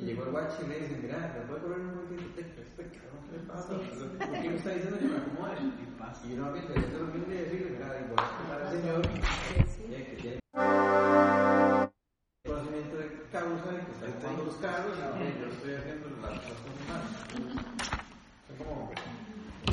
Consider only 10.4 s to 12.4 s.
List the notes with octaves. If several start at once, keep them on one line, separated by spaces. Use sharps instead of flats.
G2 C4 D4